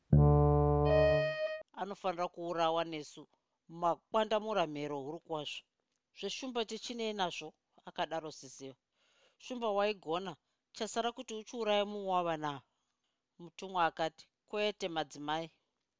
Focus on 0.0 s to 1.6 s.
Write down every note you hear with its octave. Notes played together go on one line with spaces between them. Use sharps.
D2 D3
D#5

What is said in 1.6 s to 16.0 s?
anofanira kuurawa nesu. Makwandamura mhere huru kwazvo. Zveshumba tichinei nazvo akadaro siziva shumba waigona chasara kuti uchiuraya mumwe wavana ava mutumwa akati kwete madzimai.